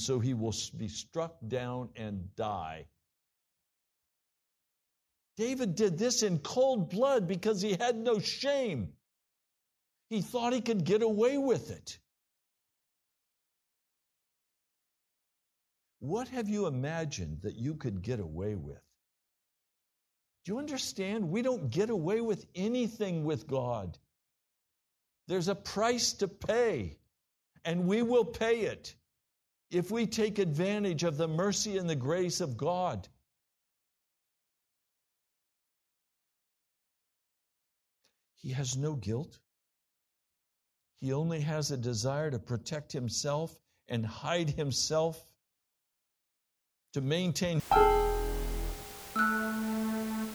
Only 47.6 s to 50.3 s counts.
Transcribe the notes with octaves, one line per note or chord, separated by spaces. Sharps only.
E1 G#4 G5 A5 E6 F6
A3 E6 F#6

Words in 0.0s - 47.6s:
so he will be struck down and die. David did this in cold blood because he had no shame. He thought he could get away with it. What have you imagined that you could get away with? Do you understand? We don't get away with anything with God. There's a price to pay, and we will pay it if we take advantage of the mercy and the grace of God. He has no guilt. He only has a desire to protect himself and hide himself, to maintain